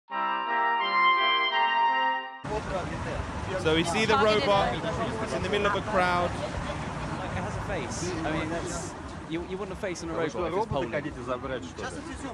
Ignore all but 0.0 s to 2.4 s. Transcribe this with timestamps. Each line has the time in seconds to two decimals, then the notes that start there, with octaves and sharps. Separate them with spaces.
0.10 G3 C4 E4 G4 A#5
0.45 A#3 E4 G4 A#5
0.80 G3 C4 F4 C6
1.16 A#3 E4 G4
1.51 A3 C4 G4 A#5
1.85 C4 G4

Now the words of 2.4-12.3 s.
So we see the robot. It's in the middle of a crowd. Like, it has a face. I mean, that's. You, you want a face on a robot if it's Poland.